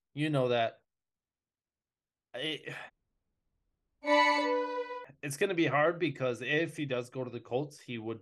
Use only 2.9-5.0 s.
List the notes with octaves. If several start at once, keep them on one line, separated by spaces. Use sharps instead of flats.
D4 D5 A5 B5 C#7
B4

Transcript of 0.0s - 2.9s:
You know that. It,